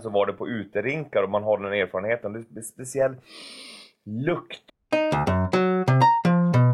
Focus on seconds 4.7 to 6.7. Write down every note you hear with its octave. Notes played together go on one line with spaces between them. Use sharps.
D#4
D2
F#2
F#3
C3
A#5
F3
B2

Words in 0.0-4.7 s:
så var det på uterinkar och man har den erfarenheten. Det är speciell lukt